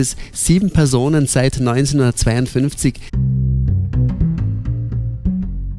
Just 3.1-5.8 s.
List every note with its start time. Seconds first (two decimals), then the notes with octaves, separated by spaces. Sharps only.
3.13 C2
3.68 F#2
3.93 B1
4.09 F#3
4.21 E3
4.38 G#1
4.65 A#1
4.92 A#1
5.25 F#3
5.42 F#1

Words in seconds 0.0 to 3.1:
es sieben Personen seit 1952,